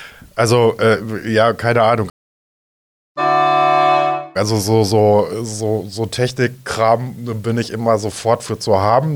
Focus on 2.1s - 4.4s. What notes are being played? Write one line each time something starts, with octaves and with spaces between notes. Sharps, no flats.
D3 E4 F#4 D5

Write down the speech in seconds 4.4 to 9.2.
Also, so, so, so, so Technikkram bin ich immer sofort für zu haben.